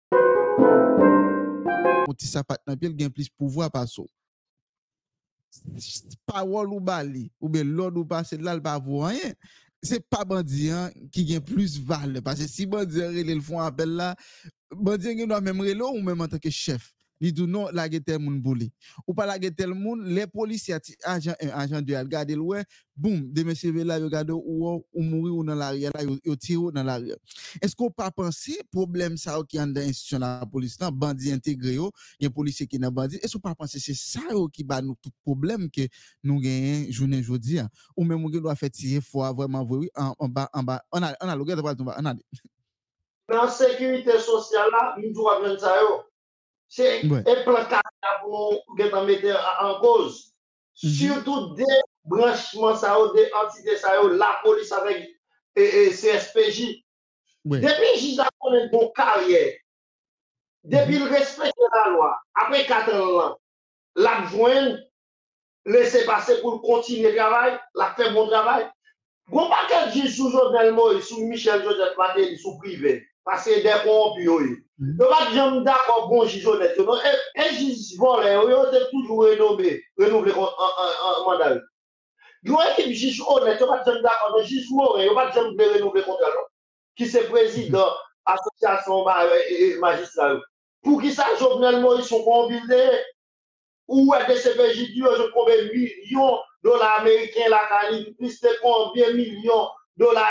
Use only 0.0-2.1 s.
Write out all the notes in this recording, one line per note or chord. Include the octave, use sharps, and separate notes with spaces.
F#4 B4 C5
G#4
A3 C4 D#4 F4 A4 B4
G3 D4 A#4 C5
F4 G5
F#4 C5 G#5